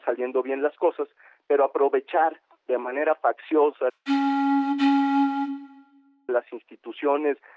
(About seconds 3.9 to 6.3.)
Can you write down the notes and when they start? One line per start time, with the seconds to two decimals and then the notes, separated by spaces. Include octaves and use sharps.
4.06 C#4
4.78 C#4